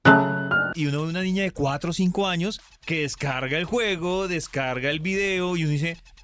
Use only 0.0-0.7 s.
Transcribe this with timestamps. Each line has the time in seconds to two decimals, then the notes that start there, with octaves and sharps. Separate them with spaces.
0.05 C#3 F#3 A3 F#6
0.51 F6